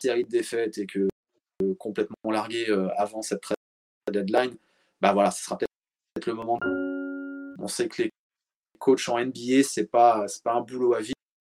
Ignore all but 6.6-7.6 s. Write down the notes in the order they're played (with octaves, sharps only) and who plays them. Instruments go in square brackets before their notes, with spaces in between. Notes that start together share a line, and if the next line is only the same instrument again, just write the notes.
[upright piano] C#4 F#4 F6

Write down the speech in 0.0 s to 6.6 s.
Série de défaites et que complètement largué euh, avant cette deadline, bah voilà, ce sera peut-être le moment.